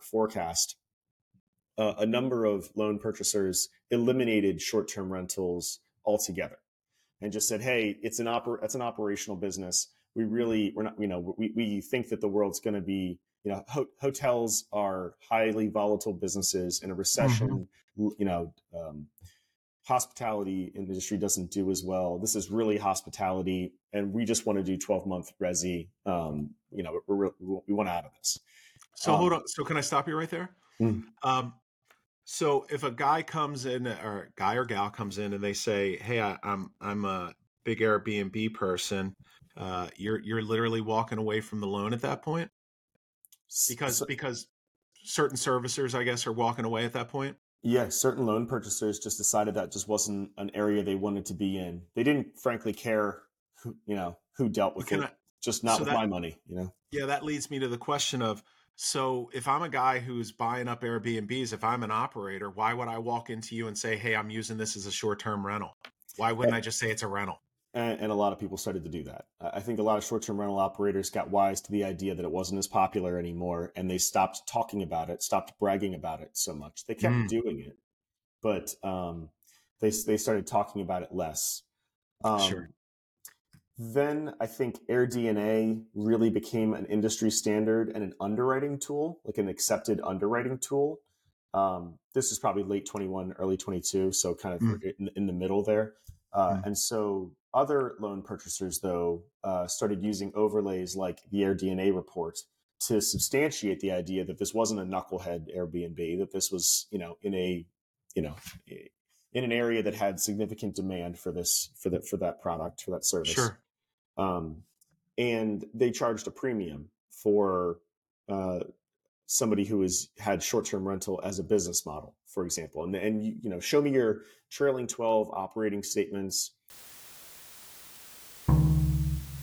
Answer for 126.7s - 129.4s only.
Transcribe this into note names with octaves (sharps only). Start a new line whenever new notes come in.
C#2 D#3